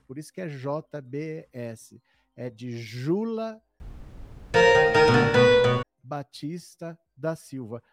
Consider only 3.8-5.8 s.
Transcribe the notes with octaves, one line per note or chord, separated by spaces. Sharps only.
F3 A#4
D#3
D#3 A#4
B2
D3
B2 B4
B2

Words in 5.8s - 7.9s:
Batista da Silva.